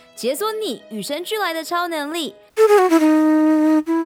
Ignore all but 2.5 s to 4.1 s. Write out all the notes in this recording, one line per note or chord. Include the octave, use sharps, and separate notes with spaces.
A4
G#4
F#4
E4
D#4
E4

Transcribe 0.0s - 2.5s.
解锁你与生俱来的超能力，